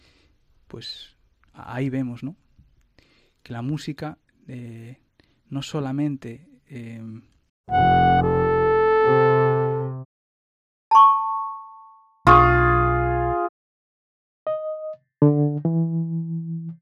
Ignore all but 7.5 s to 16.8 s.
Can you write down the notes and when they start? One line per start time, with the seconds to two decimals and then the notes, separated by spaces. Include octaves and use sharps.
7.71 F1 F#5
8.22 A4
9.02 C3
10.91 A5 C#6
12.27 B1 D4 F4 G#4 C#6
14.47 D#5
15.22 D3
15.65 E3